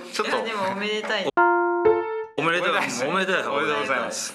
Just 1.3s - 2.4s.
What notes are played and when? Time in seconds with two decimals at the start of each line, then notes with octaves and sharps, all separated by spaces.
1.37 F4 A#5 F6
1.85 A4